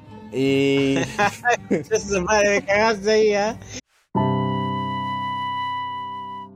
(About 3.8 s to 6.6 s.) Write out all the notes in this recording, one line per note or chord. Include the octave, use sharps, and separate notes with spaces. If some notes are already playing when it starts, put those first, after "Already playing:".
G2 C3 A5 B5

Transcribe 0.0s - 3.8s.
Y. madre, me cagaste ahí, ¿eh?